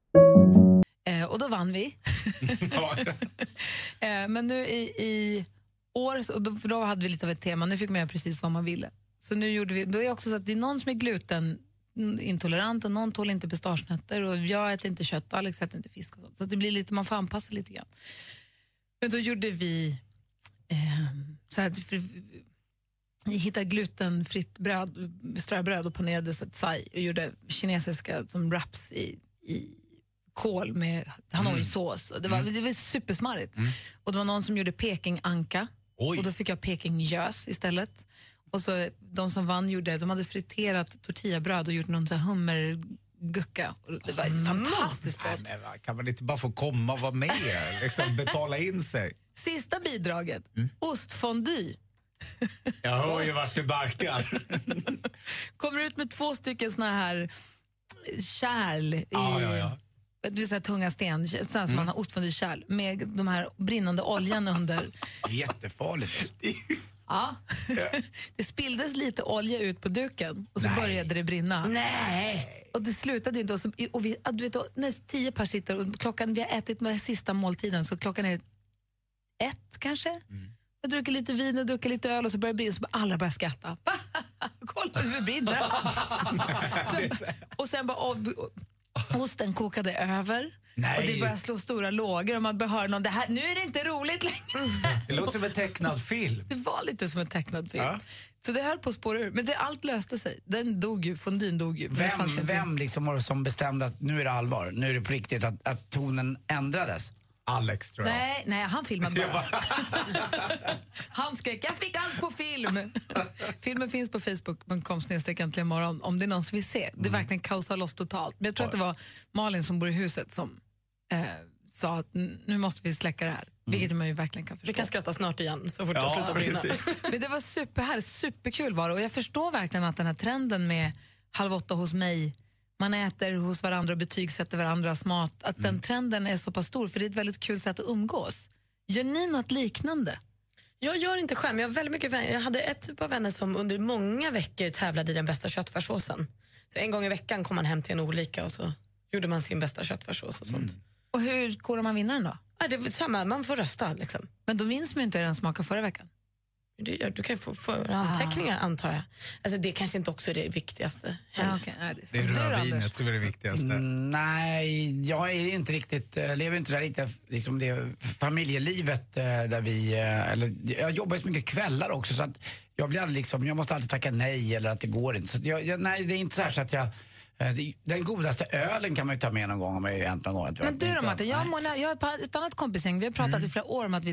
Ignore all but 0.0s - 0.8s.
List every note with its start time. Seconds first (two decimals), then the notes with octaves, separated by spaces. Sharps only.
0.14 E3 C#5
0.35 F#2
0.55 F#2